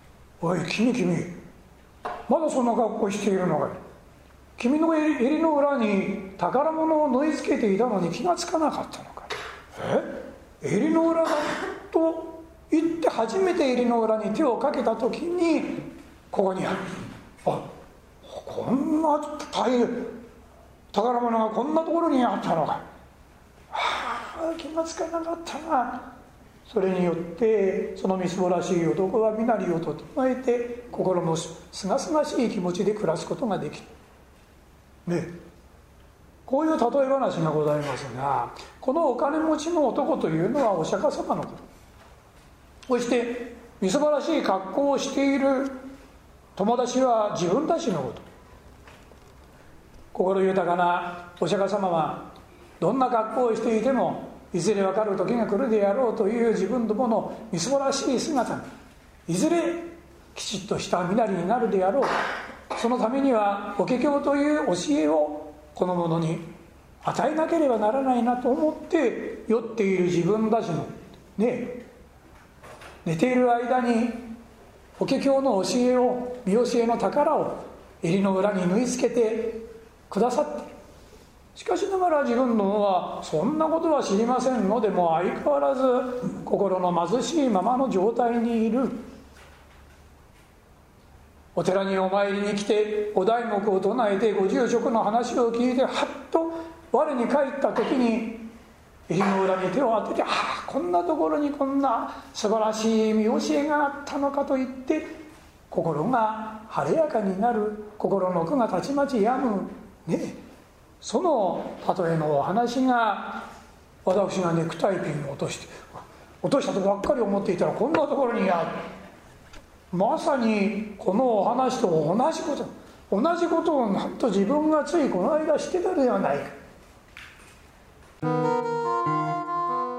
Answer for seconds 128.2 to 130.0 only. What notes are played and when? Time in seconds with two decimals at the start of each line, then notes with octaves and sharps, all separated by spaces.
128.23 D#3 B3
128.43 A#4
128.64 A#4
128.84 F4
129.05 D#3 F5
129.26 F4
129.47 F4
129.68 B3